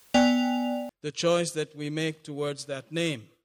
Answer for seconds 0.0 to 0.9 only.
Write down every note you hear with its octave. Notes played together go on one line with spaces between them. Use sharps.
B3 D5 G5 G#5 F7